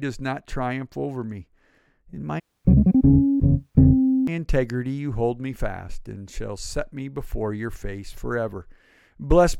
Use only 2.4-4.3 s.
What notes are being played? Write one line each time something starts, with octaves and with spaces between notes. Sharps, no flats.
C#2 C3 F#3
G#3
F#3
C4
E1 D#2 C#3 C#4
F#1 E2 C#3
E1 E2 C#3 C4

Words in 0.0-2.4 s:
does not triumph over me. In my